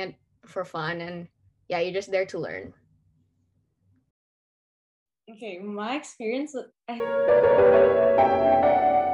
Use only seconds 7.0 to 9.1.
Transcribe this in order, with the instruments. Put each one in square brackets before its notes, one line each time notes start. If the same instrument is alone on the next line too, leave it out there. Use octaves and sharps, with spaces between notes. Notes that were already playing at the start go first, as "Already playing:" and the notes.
Already playing: [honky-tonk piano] A#4 C#5
B4 D5
A#4 C#5
G4 B4
C#5 E5
E5 G5
D5 F#5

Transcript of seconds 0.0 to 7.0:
it for fun, and yeah, you're just there to learn. Okay, my experience, I